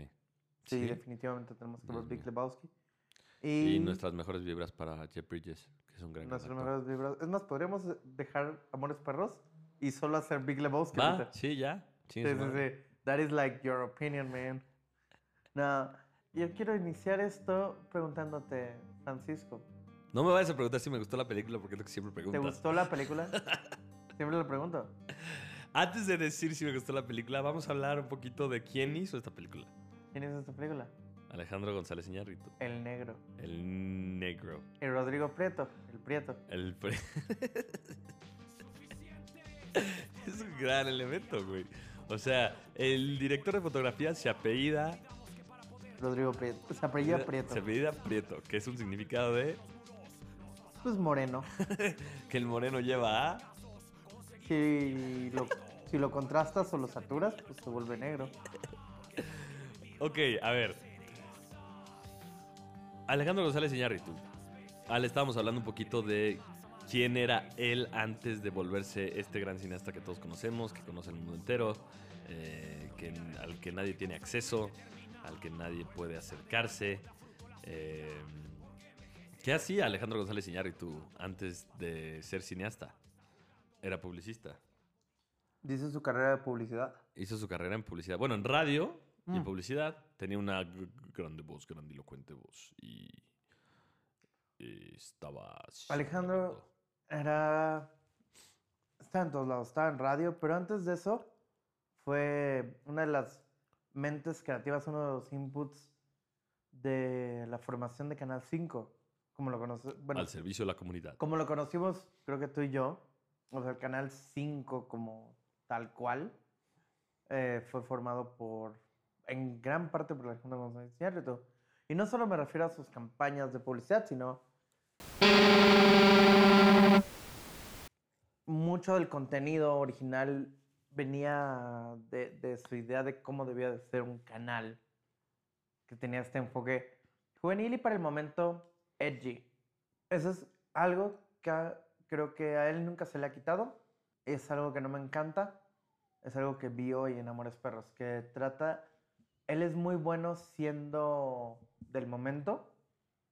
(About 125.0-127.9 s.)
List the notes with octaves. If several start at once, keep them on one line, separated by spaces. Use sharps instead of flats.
G3 G#3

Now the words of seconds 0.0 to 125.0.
sí, sí. definitivamente tenemos que ver Dios Big. Lebowski. Y, Y, nuestras mejores vibras para Jeff Bridges, que es un gran nuestras actor. mejores vibras. Es más, podríamos dejar Amores Perros y solo hacer Big Lebowski. Va, sí, ya. Sí, sí, sí. That is like your opinion, man. No, yo quiero iniciar esto preguntándote, Francisco, No me vayas a preguntar si me gustó la película porque es lo que siempre ¿te preguntas. gustó la película? Siempre lo pregunto. Antes de decir si me gustó la película, vamos a hablar un poquito de quién hizo esta película. ¿Quién hizo esta película? Alejandro González Iñárritu. El negro. El negro. Y Rodrigo Prieto, el Prieto. El pre- es un gran elemento, güey. O sea, el director de fotografía se apellida... Rodrigo Prieto. Se apellida Prieto. Se apellida Prieto, que es un significado de... Pues moreno. Que el moreno lleva a... Si lo, si lo contrastas o lo saturas, pues se vuelve negro. Ok, a ver. Alejandro González Iñárritu. Ale, estábamos hablando un poquito de quién era él antes de volverse este gran cineasta que todos conocemos, que conoce el mundo entero, eh, que, al que nadie tiene acceso, al que nadie puede acercarse. Eh, ¿Qué hacía Alejandro González Iñárritu antes de ser cineasta? Era publicista. Dice su carrera de publicidad. Hizo su carrera en publicidad. Bueno, en radio y Mm. en publicidad. Tenía una grande voz, grandilocuente voz. Y, y estaba... Alejandro era. Estaba en todos lados, estaba en radio, pero antes de eso fue una de las mentes creativas, uno de los inputs de la formación de Canal 5. Como lo conoce, bueno, al servicio de la comunidad. como lo conocimos, creo que tú y yo, o sea, el Canal 5 como tal cual, eh, fue formado por, en gran parte por Alejandro González Iñárritu. Y no solo me refiero a sus campañas de publicidad, sino